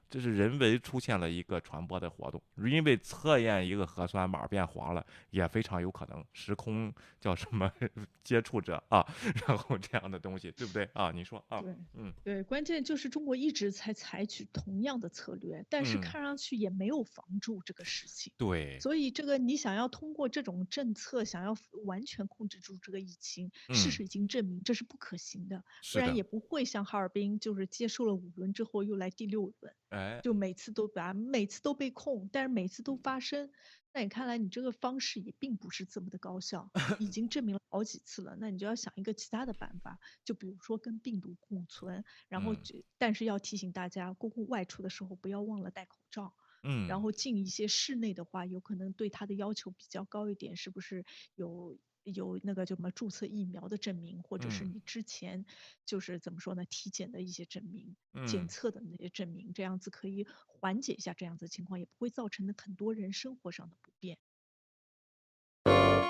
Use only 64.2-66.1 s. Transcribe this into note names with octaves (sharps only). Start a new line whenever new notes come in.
G1 F#2 F4 D5 C#6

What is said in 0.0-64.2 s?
这是人为出现了一个传播的活动，因为测验一个核酸码变黄了，也非常有可能时空叫什么接触者啊，然后这样的东西，对不对啊？你说啊？对，嗯，对，关键就是中国一直在采取同样的策略，但是看上去也没有防住这个事情。对，所以这个你想要通过这种政策，想要完全控制住这个疫情，事实已经证明这是不可行的，不然也不会像哈尔滨，就是接受了五轮之后又来第六轮。就每次都把每次都被控，但是每次都发生。那你看来你这个方式也并不是这么的高效，已经 证明了好几次了。那你就要想一个其他的办法，就比如说跟病毒共存，然后就但是要提醒大家，公共外出的时候不要忘了戴口罩。嗯，然后进一些室内的话，有可能对它的要求比较高一点，是不是有？有那个叫什么注册疫苗的证明，或者是你之前就是怎么说呢，体检的一些证明、检测的那些证明，这样子可以缓解一下这样子情况，也不会造成的很多人生活上的不便。